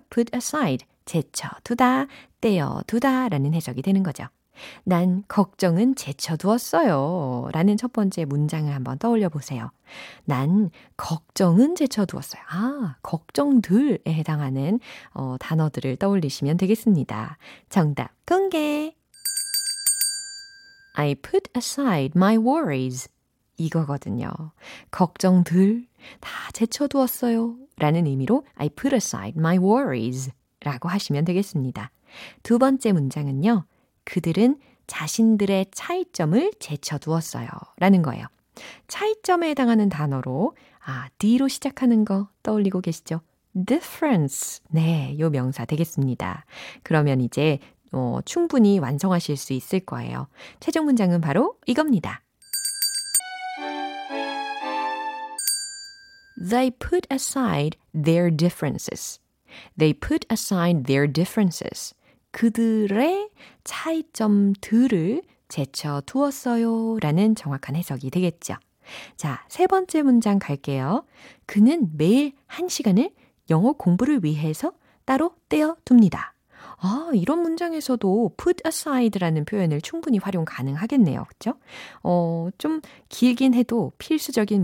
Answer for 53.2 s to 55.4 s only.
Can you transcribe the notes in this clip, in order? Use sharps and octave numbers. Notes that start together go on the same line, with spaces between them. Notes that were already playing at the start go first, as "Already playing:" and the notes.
Already playing: F#5
D4 F#4 A4 G5
C#4 E4 A4 G#5
C4 D#4 G4 A5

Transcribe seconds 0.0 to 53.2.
put aside, 제쳐두다, 떼어두다 라는 해석이 되는 거죠. 난 걱정은 제쳐두었어요. 라는 첫 번째 문장을 한번 떠올려 보세요. 난 걱정은 제쳐두었어요. 아, 걱정들에 해당하는 어, 단어들을 떠올리시면 되겠습니다. 정답 공개! I put aside my worries. 이거거든요. 걱정들 다 제쳐두었어요. 라는 의미로 I put aside my worries 라고 하시면 되겠습니다. 두 번째 문장은요. 그들은 자신들의 차이점을 제쳐두었어요. 라는 거예요. 차이점에 해당하는 단어로 아, D로 시작하는 거 떠올리고 계시죠? difference. 네, 요 명사 되겠습니다. 그러면 이제 어, 충분히 완성하실 수 있을 거예요. 최종 문장은 바로 이겁니다.